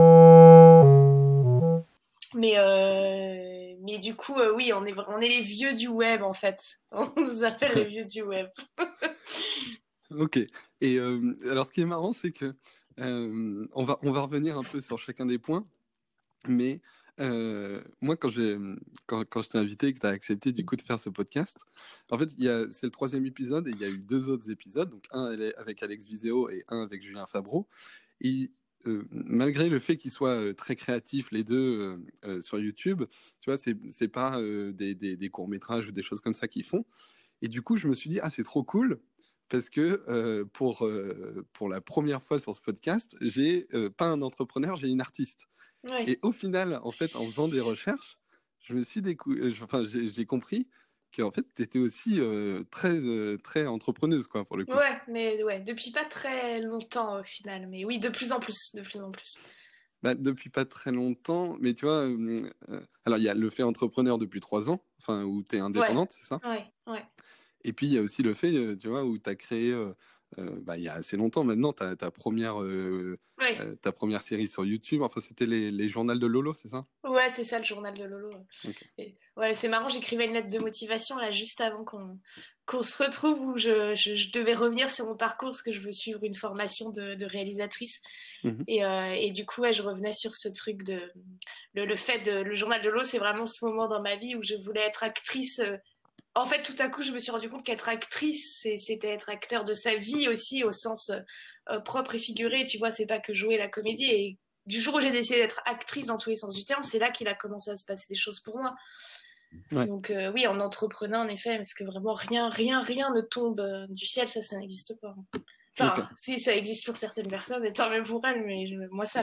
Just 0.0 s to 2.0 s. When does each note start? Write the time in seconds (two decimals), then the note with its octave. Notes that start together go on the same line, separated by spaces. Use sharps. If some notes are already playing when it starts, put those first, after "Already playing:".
Already playing: E3
0.82 C#3
1.43 B2
1.60 E3